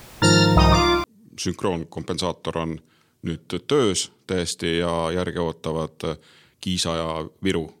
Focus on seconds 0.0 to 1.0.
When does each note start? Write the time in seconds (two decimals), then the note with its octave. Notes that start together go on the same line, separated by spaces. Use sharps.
0.22 G#2 D#3 F3 A#5 F6 A6
0.56 C2 D#4 D#6
0.72 F4 D6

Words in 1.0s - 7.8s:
sünkroonkompensaator on nüüd töös täiesti ja järge ootavad äh, Kiisa ja Viru.